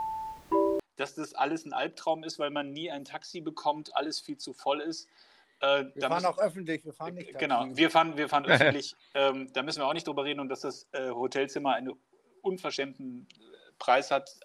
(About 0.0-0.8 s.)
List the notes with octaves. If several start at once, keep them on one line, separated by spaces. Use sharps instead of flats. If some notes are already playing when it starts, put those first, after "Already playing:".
Already playing: A5
E4 G4 D5 B5